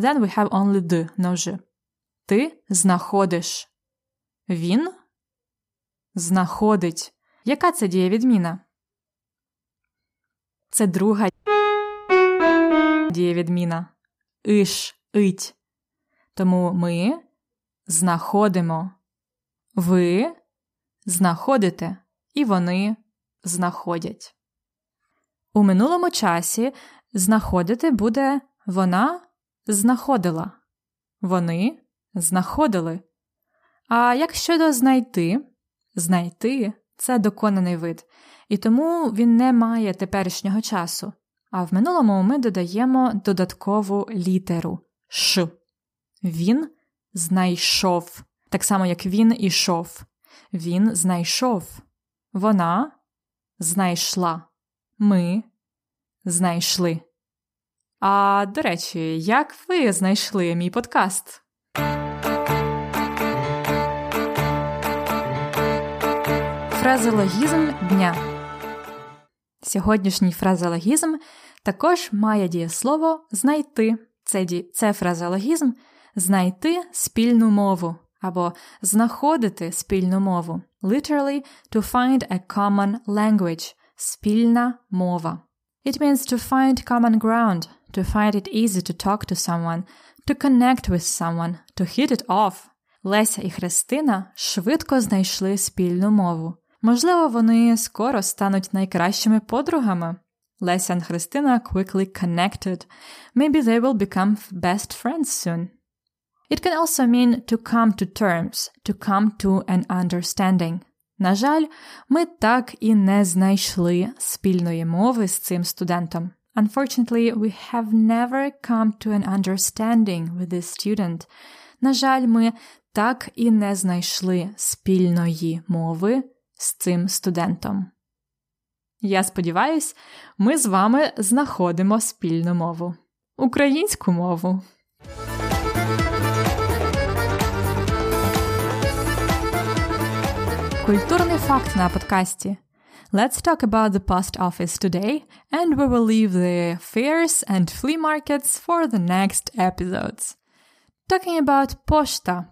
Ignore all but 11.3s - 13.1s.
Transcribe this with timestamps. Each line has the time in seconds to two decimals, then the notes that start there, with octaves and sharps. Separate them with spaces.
11.47 G#4
12.09 F#4
12.40 E4
12.71 D#4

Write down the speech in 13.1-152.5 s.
дієвідміна. Иш, ить. Тому ми знаходимо. Ви знаходите, і вони знаходять. У минулому часі знаходити буде вона знаходила. Вони знаходили. А як щодо знайти, знайти це доконаний вид, і тому він не має теперішнього часу. А в минулому ми додаємо додаткову літеру Ш. Він знайшов. Так само, як він ішов. Він знайшов. Вона знайшла. Ми знайшли. А до речі, як ви знайшли мій подкаст? Фразеологізм дня. Сьогоднішній фразеологізм також має дієслово знайти. Це. Це фразеологізм знайти спільну мову або знаходити спільну мову. Literally, to find a common language– спільна мова. It means to find common ground, to find it easy to talk to someone, to connect with someone, to hit it off. Леся і Христина швидко знайшли спільну мову. Можливо, вони скоро стануть найкращими подругами. Леся and Христина quickly connected. Maybe they will become best friends soon. It can also mean to come to terms, to come to an understanding. На жаль, ми так і не знайшли спільної мови з цим студентом. Unfortunately, we have never come to an understanding with this student. На жаль, ми так і не знайшли спільної мови з цим студентом. Я сподіваюсь, ми з вами знаходимо спільну мову. Українську мову. Культурний факт на подкасті. Let's talk about the post office today, and we will leave the fairs and flea markets for the next episodes. Talking about пошта,